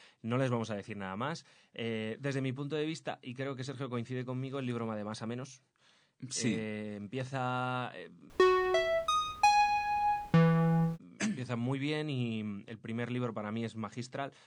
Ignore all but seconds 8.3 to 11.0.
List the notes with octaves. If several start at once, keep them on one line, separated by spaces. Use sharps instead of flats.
F#4
E5
D#6
G#5
E3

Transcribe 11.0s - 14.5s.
empieza muy bien y el primer libro para mí es magistral.